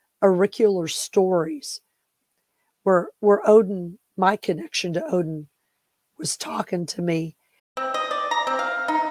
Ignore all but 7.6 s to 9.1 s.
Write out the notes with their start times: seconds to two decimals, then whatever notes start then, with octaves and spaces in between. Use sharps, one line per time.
7.77 C4
7.94 D#5
8.11 D5
8.31 A#5
8.47 C4
8.59 F5
8.88 D#4